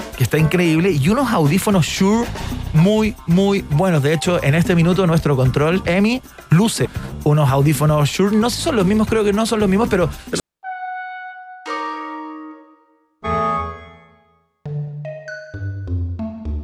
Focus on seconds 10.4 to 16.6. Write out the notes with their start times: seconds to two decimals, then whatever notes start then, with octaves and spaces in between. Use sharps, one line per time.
10.64 F#5
11.66 D#4 A#4 C#5 D6
13.24 E2 A3 G#4 C#6
14.66 D3
15.05 D#5
15.28 F#6
15.54 G2
15.87 F2
16.19 A3
16.45 D2